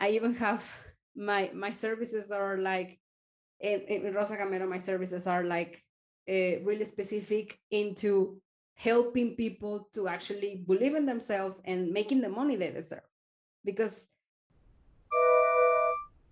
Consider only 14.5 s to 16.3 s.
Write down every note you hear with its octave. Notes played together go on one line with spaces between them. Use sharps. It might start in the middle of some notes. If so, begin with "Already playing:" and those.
B4 D#5 E5 D6